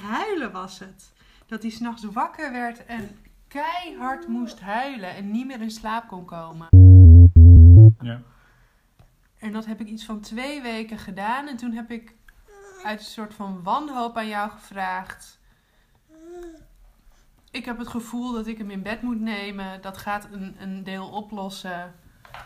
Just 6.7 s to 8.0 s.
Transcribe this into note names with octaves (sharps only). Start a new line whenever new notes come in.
F#2
E2
F2
E2
F2
E2
F2
A2